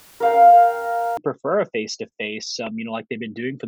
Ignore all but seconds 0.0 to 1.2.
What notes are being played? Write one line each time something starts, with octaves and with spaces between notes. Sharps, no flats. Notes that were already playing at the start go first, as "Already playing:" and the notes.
A#4 F5 G5